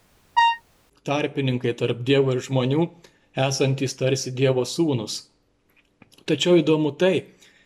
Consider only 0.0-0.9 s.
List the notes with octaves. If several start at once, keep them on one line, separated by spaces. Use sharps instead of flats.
A#5